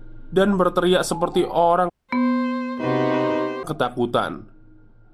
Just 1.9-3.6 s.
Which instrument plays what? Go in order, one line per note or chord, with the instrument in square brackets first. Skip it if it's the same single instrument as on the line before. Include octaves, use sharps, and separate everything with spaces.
[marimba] B3 [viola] C5
[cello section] C3 F#4 B4 [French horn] D#4 [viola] G4 C5